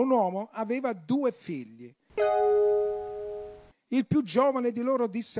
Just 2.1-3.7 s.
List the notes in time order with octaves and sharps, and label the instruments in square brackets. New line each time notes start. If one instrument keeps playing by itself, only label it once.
[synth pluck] G#4 D#5 F#5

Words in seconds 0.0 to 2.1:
un uomo aveva due figli.